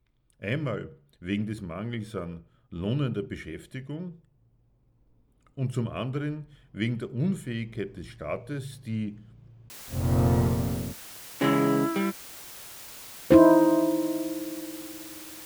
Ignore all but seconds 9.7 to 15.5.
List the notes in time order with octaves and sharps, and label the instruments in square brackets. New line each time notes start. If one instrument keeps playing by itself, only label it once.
[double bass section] F1 F2 A#2
[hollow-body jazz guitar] C#3 E3 G#3 [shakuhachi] E4
[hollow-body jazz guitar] G3
[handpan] D#4 E4 C5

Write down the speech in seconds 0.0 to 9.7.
Einmal wegen des Mangels an lohnender Beschäftigung und zum anderen wegen der Unfähigkeit des Staates, die